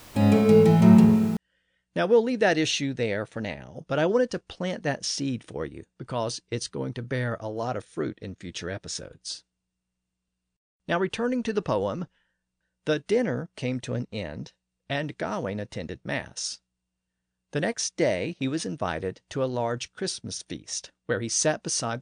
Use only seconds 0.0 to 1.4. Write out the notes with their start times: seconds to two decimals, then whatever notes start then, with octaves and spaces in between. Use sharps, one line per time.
0.16 G#2 C#4
0.32 A3
0.49 E3
0.66 E3
0.81 A2 F#3
0.98 E2